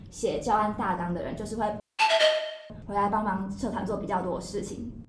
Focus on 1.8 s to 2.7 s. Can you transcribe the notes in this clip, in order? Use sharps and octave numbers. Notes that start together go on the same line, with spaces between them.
A5
E5
D#5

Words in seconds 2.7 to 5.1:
回来帮忙社团做比较多的事情。